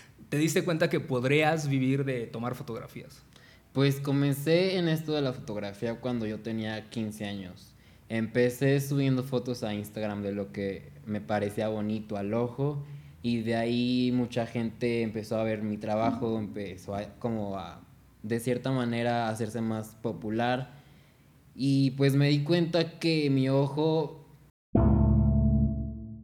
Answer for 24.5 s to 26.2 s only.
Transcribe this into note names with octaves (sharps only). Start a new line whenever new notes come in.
C#2 A2 A3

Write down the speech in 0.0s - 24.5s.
te diste cuenta que podrías vivir de tomar fotografías? Pues comencé en esto de la fotografía cuando yo tenía 15 años. Empecé subiendo fotos a Instagram de lo que me parecía bonito al ojo y de ahí mucha gente empezó a ver mi trabajo, empezó a, como a de cierta manera a hacerse más popular y pues me di cuenta que mi ojo